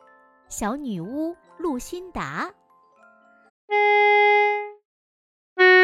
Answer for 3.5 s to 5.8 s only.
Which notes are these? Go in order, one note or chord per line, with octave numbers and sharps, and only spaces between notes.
G#4
F#4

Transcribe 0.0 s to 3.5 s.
小女巫露辛达。